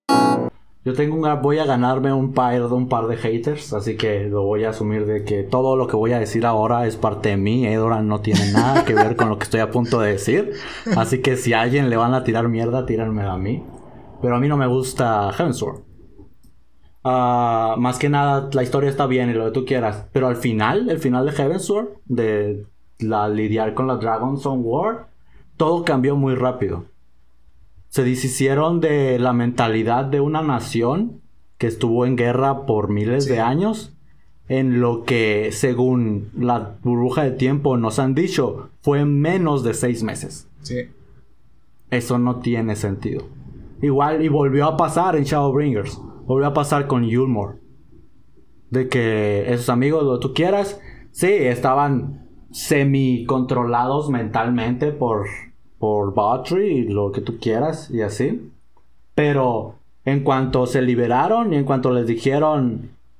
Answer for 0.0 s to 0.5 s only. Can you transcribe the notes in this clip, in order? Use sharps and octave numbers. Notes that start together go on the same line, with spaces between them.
B1 A2 F#3 B3 C#4 E4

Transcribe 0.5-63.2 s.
yo tengo un, voy a ganarme un par, un par de haters, así que lo voy a asumir de que todo lo que voy a decir ahora es parte de mí. Edoran no tiene nada que ver con lo que estoy a punto de decir. Así que si a alguien le van a tirar mierda, tírenme a mí. Pero a mí no me gusta Heavensward. Ah, más que nada, la historia está bien y lo que tú quieras. Pero al final, el final de Heavensward, de la lidiar con la Dragon's on War, todo cambió muy rápido. Se deshicieron de la mentalidad de una nación que estuvo en guerra por miles de años. En lo que, según la burbuja de tiempo nos han dicho, fue menos de seis meses. Sí. Eso no tiene sentido. Igual, y volvió a pasar en Shadowbringers volvió a pasar con Yulmore. De que esos amigos, lo que tú quieras, sí, estaban semi controlados mentalmente por, por Botry y lo que tú quieras y así. Pero en cuanto se liberaron y en cuanto les dijeron,